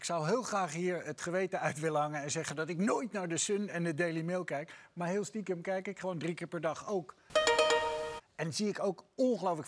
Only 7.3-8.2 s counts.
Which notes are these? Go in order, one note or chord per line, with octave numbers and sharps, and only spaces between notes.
D#5
A#4
D#5
A#4